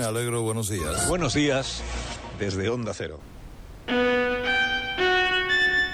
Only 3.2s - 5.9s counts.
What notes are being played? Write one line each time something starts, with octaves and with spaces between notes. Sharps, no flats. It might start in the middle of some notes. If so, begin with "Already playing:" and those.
B3
G5
F#4
A6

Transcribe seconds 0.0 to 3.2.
Me alegro, buenos días. Buenos días desde Onda Cero.